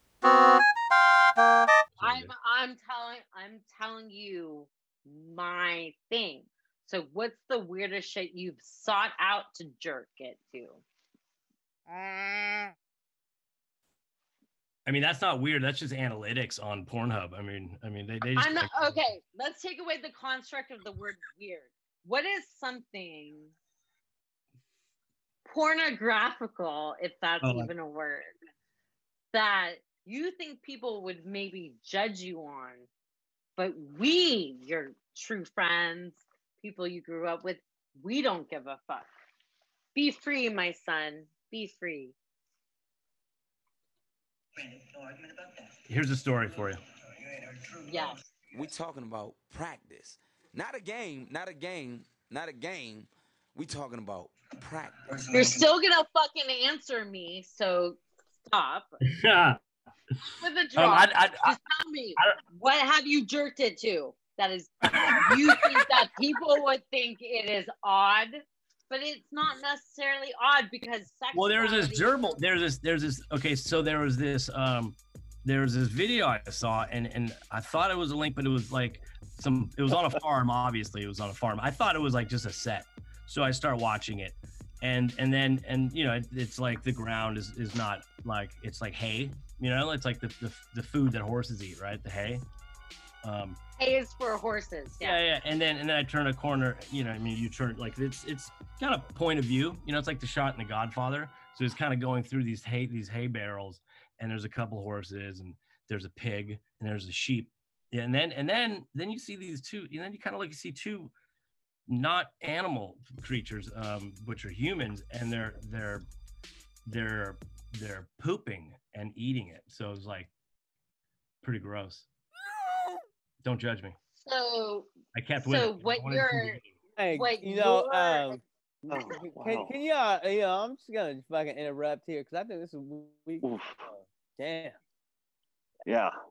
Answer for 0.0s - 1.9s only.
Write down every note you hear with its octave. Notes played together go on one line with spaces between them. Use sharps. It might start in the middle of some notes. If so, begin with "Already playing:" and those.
B3 C4 F#4
G#5
A#5
F5 G5 C6
A#3 G5
D#5 A5 D6